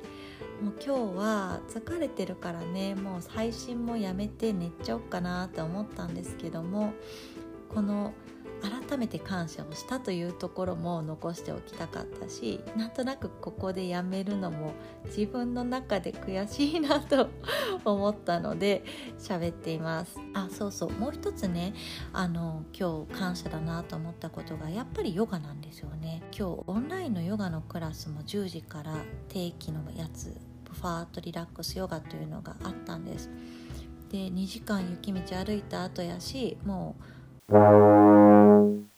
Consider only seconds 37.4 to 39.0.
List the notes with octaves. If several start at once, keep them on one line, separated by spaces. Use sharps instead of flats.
G#2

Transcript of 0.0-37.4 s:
もう今日は疲れてるからねもう配信もやめて寝ちゃおうかなと思ったんですけどもこの改めて感謝をしたというところも残しておきたかったしなんとなくここでやめるのも自分の中で悔しいなと思ったので喋っています。あそうそう。もう一つねあの今日感謝だなと思ったことがやっぱりヨガなんですよね。今日オンラインのヨガのクラスも10時から定期のやつファートリラックスヨガというのがあったんです。で2時間雪道歩いた後やしもう